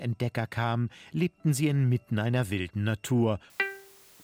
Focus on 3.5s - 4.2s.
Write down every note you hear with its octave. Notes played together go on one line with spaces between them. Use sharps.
G4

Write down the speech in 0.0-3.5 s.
Entdecker kamen, lebten sie inmitten einer wilden Natur